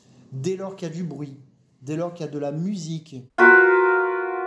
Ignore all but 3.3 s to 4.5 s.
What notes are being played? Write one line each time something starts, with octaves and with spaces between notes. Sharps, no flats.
F4 F#4 A#4 B4